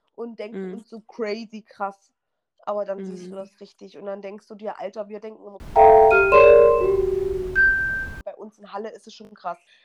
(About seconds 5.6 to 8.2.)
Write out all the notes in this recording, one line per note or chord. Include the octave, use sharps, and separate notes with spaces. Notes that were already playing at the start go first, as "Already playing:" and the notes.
A4 E5 F5 G5 A#5
G4 F6 D#7
G#4 A#4 C#5 D5 C6 E7
F#4 G4
G6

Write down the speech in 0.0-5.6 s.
und denken Mhm. uns so crazy krass. Aber dann siehst du das richtig und dann denkst du dir, Alter, wir denken immer,